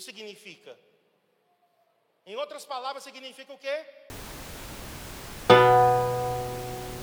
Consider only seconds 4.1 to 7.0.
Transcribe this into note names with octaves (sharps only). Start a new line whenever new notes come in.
B2 B3